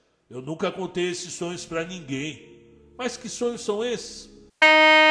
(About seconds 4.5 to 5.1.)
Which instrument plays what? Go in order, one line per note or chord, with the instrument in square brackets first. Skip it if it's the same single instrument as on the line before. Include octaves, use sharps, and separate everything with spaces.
[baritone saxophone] D#4